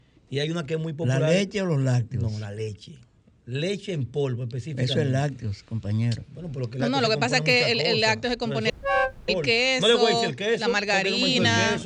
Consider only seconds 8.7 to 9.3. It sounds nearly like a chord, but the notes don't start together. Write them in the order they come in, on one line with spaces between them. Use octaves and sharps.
C#5 G5 C5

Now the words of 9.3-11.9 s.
el queso, no le el queso, la margarina.